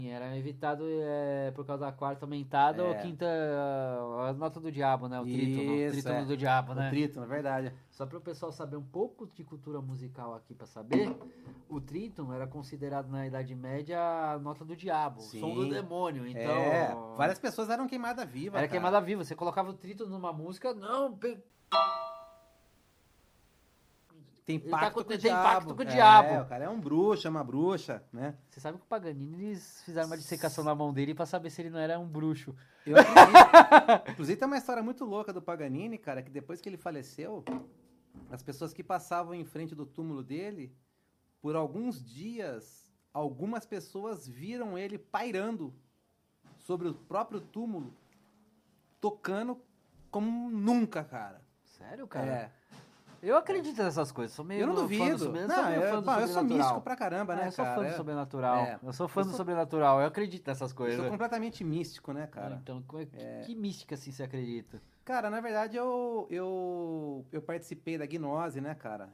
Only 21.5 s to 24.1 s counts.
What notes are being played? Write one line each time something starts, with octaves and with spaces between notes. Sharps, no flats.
E5 G5 A#5 B5 D6 E6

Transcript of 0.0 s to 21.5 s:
Sim, era evitado é, por causa da quarta aumentada ou É. quinta. A nota do diabo, né? O trítono. Isso, trítono é. do diabo, O né? trítono, na verdade. Só para o pessoal saber um pouco de cultura musical aqui para saber, o trítono era considerado na Idade Média a nota do diabo, o som do Sim. demônio. Então, é, várias pessoas eram queimadas vivas, era cara. queimada viva. Você colocava o trítono numa música, não,